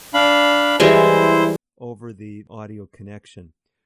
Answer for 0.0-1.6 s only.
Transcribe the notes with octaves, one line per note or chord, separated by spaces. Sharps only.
D4 F5 B5
E3 G3 G#3 E4 C5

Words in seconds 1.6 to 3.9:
over the audio connection.